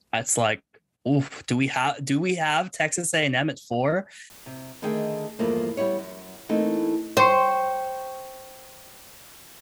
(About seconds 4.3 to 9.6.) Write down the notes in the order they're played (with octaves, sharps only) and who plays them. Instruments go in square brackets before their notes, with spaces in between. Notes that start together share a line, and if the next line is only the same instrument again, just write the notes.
[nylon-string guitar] C3
D3 D#3 A3 D#4 G#4 G5
E2 G2 F3 A3 A#3
G3 B3 E4 C#5
F#2
E3 A3 A#3 C4 D#4
[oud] C5 [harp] G5 C#6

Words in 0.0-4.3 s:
it's like, oof, do we have do we have Texas A&M at four?